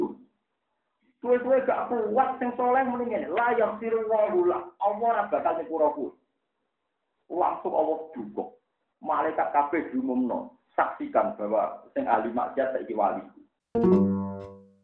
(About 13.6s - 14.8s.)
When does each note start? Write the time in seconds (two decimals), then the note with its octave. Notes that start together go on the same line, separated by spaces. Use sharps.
13.75 A#3
13.83 F#3
13.92 G2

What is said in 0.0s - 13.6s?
Tuhan. Tuwe-tuwe gak kuat sing soleh mendingin. Layak siru wahula. Allah bakal nyepuraku. Langsung Allah dukung. Malaikat kabeh diumumno. Saksikan bahwa sing ahli maksiat saiki wali.